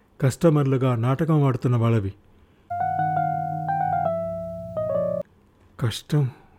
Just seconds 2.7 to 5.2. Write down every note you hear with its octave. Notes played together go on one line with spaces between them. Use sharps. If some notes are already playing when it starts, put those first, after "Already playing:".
Already playing: G2 F5
D#3 F#5
D#3 F#5
D#3 F5
D#3
D#3
G2 G5
F#5
G2
F5
F3 E5
C2
C2
A#2
A#2 D#5
C#5
F3 D5